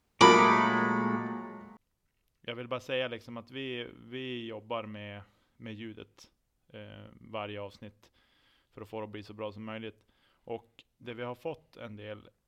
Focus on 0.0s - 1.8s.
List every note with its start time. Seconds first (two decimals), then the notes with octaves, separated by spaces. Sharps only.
0.21 A#2 F3 F#3 G#3 A3 A#4 B5 D6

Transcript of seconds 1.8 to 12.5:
jag vill bara säga liksom att vi, vi jobbar med, med ljudet eh, varje avsnitt för att få det att bli så bra som möjligt. Och det vi har fått en del,